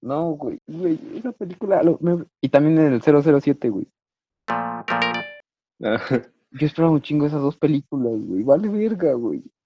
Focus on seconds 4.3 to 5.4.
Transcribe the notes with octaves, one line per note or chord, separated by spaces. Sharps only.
A#2 F3 A3
A#2 F3 A3 A#4
A#4
D5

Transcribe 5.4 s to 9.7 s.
Ah, Yo esperaba un chingo esas dos películas, güey. Vale verga, güey.